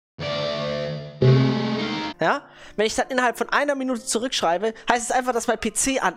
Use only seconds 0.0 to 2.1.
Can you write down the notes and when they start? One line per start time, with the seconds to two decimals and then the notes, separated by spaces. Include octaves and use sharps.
0.19 D2 D5
1.22 C3 G#3 A3
1.78 D#4 F5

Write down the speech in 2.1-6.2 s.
Ja? Wenn ich dann innerhalb von einer Minute zurückschreibe, heißt es einfach, dass mein PC an